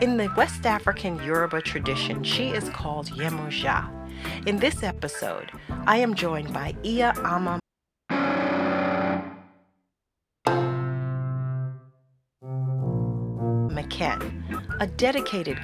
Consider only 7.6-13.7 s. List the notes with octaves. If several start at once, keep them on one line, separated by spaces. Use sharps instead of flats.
F#2 C#4 D4 C5 C#5
D1 C3 F3
C3
A#1
A#2